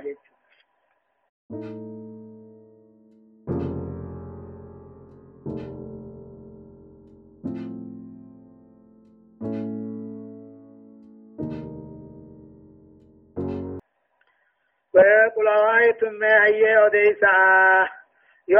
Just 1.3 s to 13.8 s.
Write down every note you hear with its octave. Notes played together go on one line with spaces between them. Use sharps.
A2 A3 D#4
F1 F2 C#3 F3 A#3
F1 D#2 D#3 A3
A2 F3 C4
A2 A3 C#4
F1 D#2 D#3 A#3 D#4
F#1 F#2 C#3 F#3 A#3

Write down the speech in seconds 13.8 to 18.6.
ويقول رأيتم ما هي أديسا يا